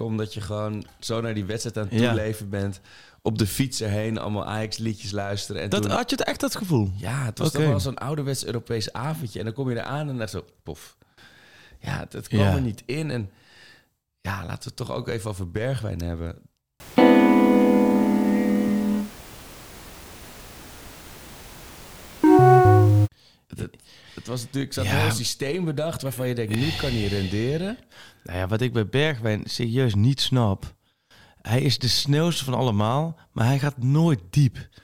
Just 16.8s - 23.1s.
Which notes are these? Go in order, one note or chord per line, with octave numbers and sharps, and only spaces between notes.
G#3 B3 C4 D4 E4 B4
D#4 F#4
C3
G#2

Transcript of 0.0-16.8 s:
Omdat je gewoon zo naar die wedstrijd aan het Ja. toeleven bent. Op de fiets erheen, allemaal Ajax liedjes luisteren. En Dat, toen, had je het echt dat gevoel? ja, het was Oké. toch wel zo'n ouderwets Europees avondje. En dan kom je eraan en dan zo, pof. Ja, het kwam Ja. er niet in. En ja, laten we het toch ook even over Bergwijn hebben.